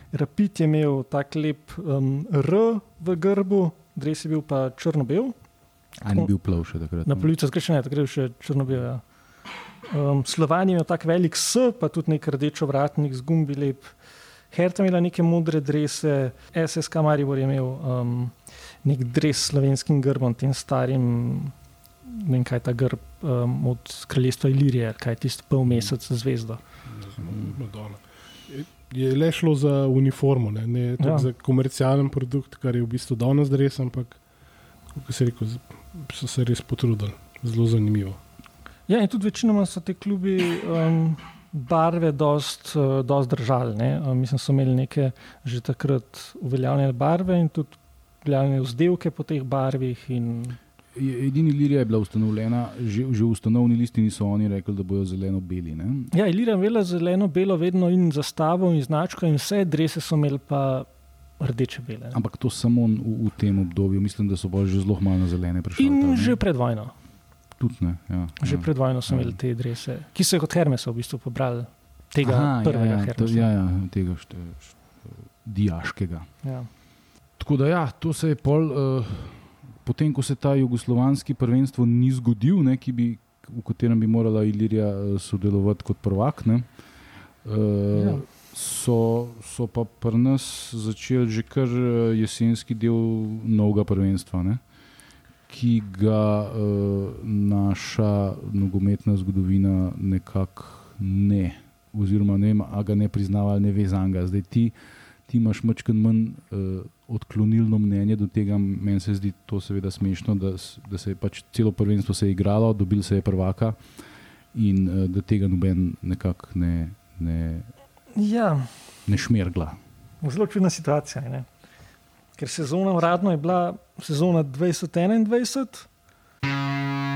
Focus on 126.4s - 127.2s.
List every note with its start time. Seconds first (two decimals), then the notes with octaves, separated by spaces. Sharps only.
126.43 C#3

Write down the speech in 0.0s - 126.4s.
Rapid je imel tak lep um, R v grbu, dres je bil pa črno-bel. Ali ni bil plav še takrat? Na policu zgrešene, takrat je še črno-bel. Ja. Um, Slovenija je imel tako velik S, pa tudi nek rdeč vratnik z gumbi lep. Herta je imela neke modre drese, SSK Maribor je imel um, nek dres s slovenskim grbom, tem starim, ne vem kaj ta grb um, od kraljestva Ilirije, kaj je tisti pol mesec zvezda. Madonna. Je- le šlo za uniformo, ne, ne Ja. za komercialen produkt, kar je v bistvu danes res, ampak kot se rekel, z- so se res potrudili. Zelo zanimivo. Ja, in tudi večinoma so te klubi um, barve dost, uh, dost držali. ne. Um, mislim, so imeli neke že takrat uveljavljene barve in tudi uveljavljene vzdelke po teh barvih. In, Edini Ilirija je bila ustanovljena, že, že v ustanovni listini so oni rekli, da bojo zeleno-beli. ja, Ilira je imela zeleno, belo, vedno in zastavo in značko, in vse drese so imeli pa rdeče bele. Ampak to samo v, v tem obdobju, mislim, da so bolj že zelo malo zelene prišli. In že pred vojno. Tudi ne. Ja, Že ja. pred vojno so imeli te drese, ki so jih od Hermesa v bistvu pobrali, tega Aha, prvega ja, ja, Hermesa. ja, ja, tega šte, šte, diaškega. Ja. Tako da, ja, to se je pol, uh, potem, ko se ta jugoslovanski prvenstvo ni zgodil, ne, bi, v katerem bi morala Ilirija eh, sodelovati kot prvak, ne, uh, Ja. ja. so, so pa pri nas začeli že kar jesenski del novega prvenstva. Ne. Ki ga uh, naša nogometna zgodovina nekako ne, oziroma ne, vem, a ga ne priznava ali ne ve za njega. Zdaj ti, ti imaš mačken manj uh, odklonilno mnenje do tega. Meni se zdi to seveda smešno, da, da se je pač celo prvenstvo se je igralo, dobil se je prvaka in uh, da tega noben nekako ne, ne, ja, ne šmergla. zelo čudna situacija. Ne? Ker sezona uradno je bila sezona 2021,